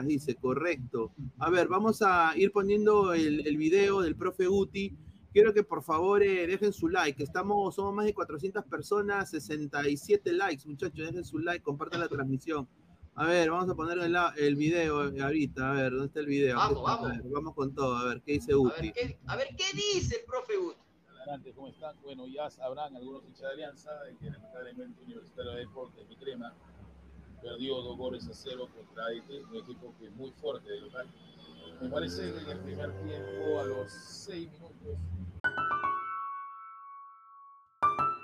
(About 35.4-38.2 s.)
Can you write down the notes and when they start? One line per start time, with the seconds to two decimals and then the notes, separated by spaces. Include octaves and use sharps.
35.44 F#6
35.58 E6
35.71 D6
35.83 C#6
37.83 D6
37.99 E6